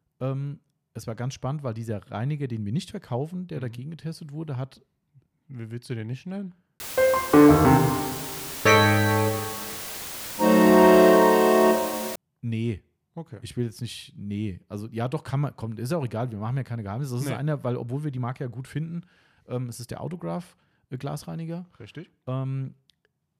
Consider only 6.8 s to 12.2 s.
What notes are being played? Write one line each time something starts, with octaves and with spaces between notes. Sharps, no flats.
C5
C6
D3
D#2
C3
G#2 A4 C#5 D#5 G5 B6
F#3 A3 D#4 F#4 C5 A#5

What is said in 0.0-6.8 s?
ähm, es war ganz spannend, weil dieser Reiniger, den wir nicht verkaufen, der dagegen getestet wurde, hat, willst du den nicht nennen?